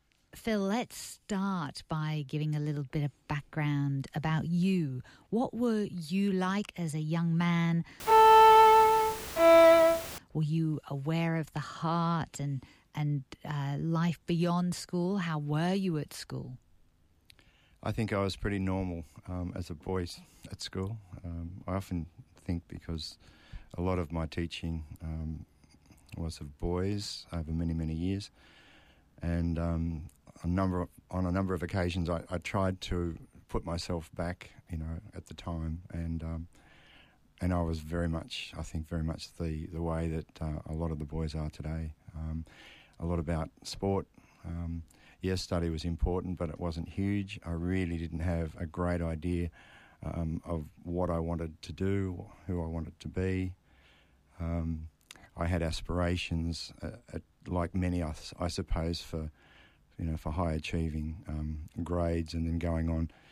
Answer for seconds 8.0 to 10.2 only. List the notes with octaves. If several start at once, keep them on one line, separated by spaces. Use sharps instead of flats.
A4
E4